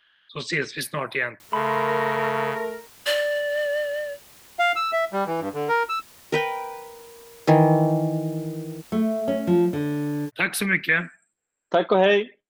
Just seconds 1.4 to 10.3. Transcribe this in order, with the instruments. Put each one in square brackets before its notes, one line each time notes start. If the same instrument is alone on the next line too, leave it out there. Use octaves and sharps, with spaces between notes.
[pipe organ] C#3 [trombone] A3 [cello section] A#4 [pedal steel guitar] B5 C6
[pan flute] D5
[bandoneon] F5
E6
E5
G3
E3
G2
D3
A#4
E6
[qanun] A#4 B4 G5
D#3 E3
[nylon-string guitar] A3
C#4
F3
D3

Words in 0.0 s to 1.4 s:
så ses vi snart igen.